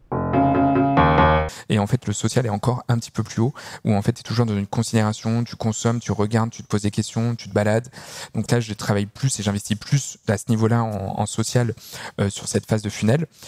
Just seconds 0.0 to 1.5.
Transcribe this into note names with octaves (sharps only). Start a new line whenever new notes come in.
F1
C#3
C#3
C#3
D#2
D#2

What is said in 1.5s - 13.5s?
Et en fait, le social est encore un petit peu plus haut, où en fait, tu es toujours dans une considération, tu consommes, tu regardes, tu te poses des questions, tu te balades. Donc là, je travaille plus et j'investis plus à ce niveau-là en, social euh, sur cette phase de funnel,